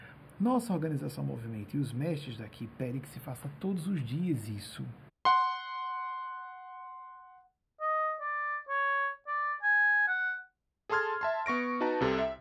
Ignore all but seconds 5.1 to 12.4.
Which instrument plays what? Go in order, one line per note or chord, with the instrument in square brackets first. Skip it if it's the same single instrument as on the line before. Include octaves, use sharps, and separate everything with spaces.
[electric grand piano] F#5 C6
[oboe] D#5
D5
C#5
D5
G#5
F#5
[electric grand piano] G#4 A4 A5 C6 F6 G#6
E5 A5 C6
B3 C#6 A#6 D7
D#4 F#4 B4 A5 A#5
C2 C3 A4
E5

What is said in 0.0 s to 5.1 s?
Nossa organização Movimento e os mestres daqui pedem que se faça todos os dias isso.